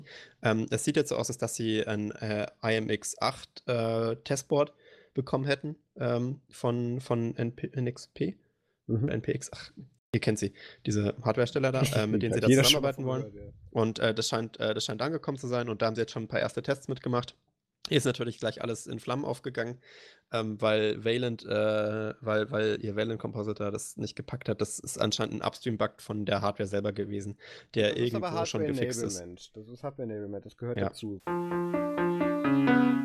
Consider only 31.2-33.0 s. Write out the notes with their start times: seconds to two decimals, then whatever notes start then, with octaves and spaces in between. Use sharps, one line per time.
31.27 F3
31.51 F3
31.74 D4
31.98 F3
32.21 D4
32.44 C#3
32.67 B3